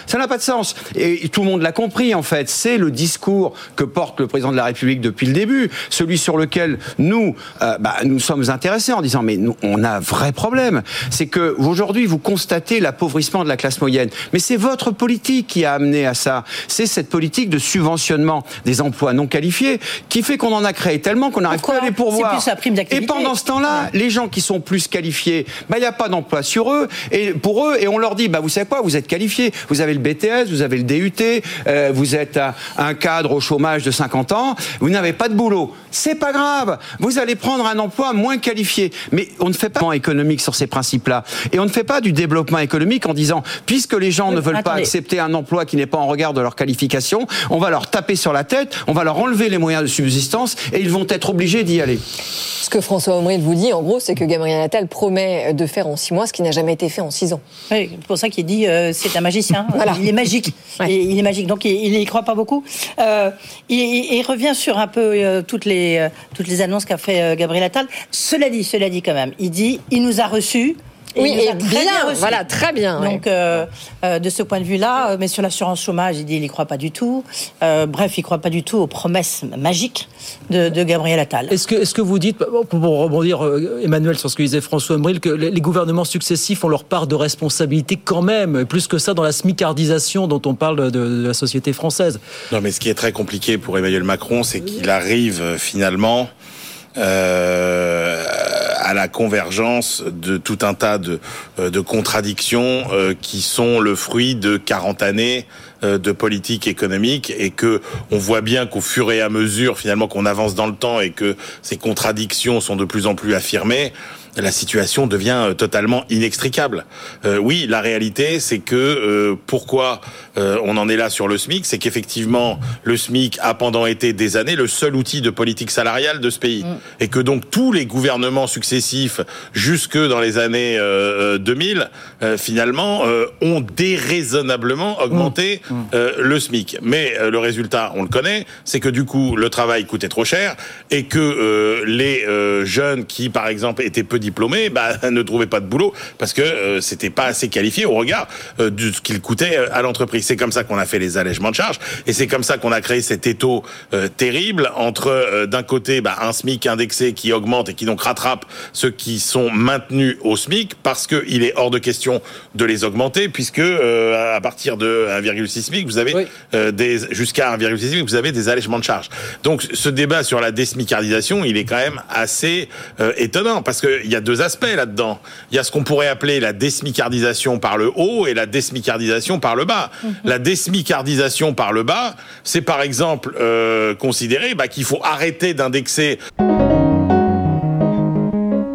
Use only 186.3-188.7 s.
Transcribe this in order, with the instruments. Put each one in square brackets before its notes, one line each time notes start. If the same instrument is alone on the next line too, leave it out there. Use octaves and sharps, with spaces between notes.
[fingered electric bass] G#3 [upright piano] F#4
[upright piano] D#4
[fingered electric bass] F#1 [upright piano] C#4
[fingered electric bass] D#3 [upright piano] D#4
[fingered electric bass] F#2
[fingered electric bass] G#3 [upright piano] F#4
[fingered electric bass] F#2
D#3
D#3
[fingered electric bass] G#3 [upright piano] D#4
[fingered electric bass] D#3
G#3
G#3
[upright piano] C#4